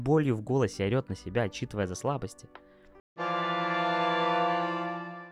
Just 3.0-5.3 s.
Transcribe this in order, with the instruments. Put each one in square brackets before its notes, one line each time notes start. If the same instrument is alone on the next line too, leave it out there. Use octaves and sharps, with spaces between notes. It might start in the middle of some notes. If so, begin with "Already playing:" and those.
[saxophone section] E3 [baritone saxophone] F3 [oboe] D5 [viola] F5 A5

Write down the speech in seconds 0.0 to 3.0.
болью в голосе орет на себя, отчитывая за слабости,